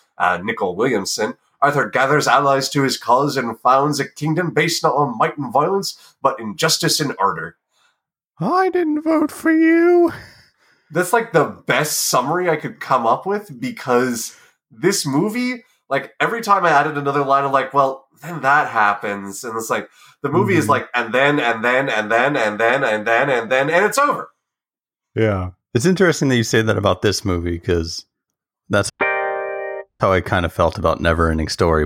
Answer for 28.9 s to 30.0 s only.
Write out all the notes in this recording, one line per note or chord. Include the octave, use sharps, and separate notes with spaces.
G4 A#4 C5 D5 D#5 G5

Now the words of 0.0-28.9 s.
uh, Nicol Williamson, Arthur gathers allies to his cause and founds a kingdom based not on might and violence, but in justice and order. I didn't vote for you. That's like the best summary I could come up with because this movie, like every time I added another line, I'm like, well, then that happens. And it's like, the movie is Mhm. like, and then, and then, and then, and then, and then, and then, and it's over. Yeah. It's interesting that you say that about this movie because that's